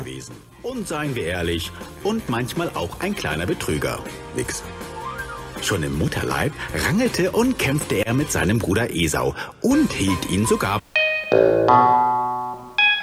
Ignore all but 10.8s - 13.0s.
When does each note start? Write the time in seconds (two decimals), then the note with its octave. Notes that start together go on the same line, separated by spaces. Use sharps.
10.96 D#5
11.32 A1
11.68 B2
12.78 G#5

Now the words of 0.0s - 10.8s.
Gewesen. Und seien wir ehrlich, und manchmal auch ein kleiner Betrüger. Nix. Schon im Mutterleib rangelte und kämpfte er mit seinem Bruder Esau und hielt ihn sogar